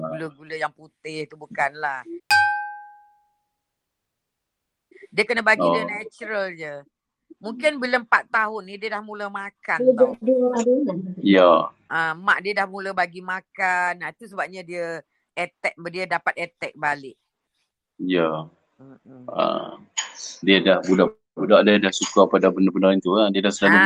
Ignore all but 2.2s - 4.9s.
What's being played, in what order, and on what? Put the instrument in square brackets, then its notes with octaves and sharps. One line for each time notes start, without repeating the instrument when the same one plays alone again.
[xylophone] G#5 G6